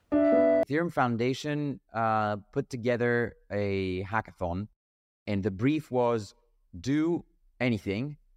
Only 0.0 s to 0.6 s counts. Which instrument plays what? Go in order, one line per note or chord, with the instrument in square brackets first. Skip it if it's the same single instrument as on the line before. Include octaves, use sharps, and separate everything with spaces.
[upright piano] D4 [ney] E5
[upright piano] B3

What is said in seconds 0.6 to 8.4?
ethereum foundation uh, put together a hackathon and the brief was do anything